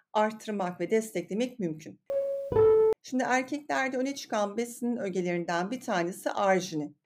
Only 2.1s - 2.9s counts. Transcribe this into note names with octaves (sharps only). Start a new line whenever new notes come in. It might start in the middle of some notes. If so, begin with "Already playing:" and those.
Already playing: C#5
B4
A4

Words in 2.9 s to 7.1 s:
Şimdi erkeklerde öne çıkan besinin ögelerinden bir tanesi arginin.